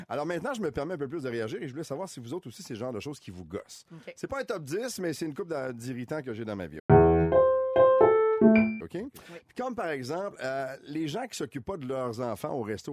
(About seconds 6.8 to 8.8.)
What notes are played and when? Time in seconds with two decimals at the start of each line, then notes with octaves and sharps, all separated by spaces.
6.90 E2
7.32 C5
7.76 C5
8.01 A4
8.41 A3
8.56 D7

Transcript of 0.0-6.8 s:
Alors maintenant, je me permets un peu plus de réagir et je voulais savoir si vous autres aussi c'est le genre de choses qui vous gossent. OK. C'est pas un top 10, mais c'est une coupe d'irritants que j'ai dans ma vie,